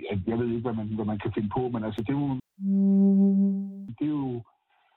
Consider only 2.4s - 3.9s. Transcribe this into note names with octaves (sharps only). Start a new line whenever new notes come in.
G3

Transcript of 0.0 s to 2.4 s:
jeg ved ikke, hvad man, hvad man kan finde på, men altså det er jo,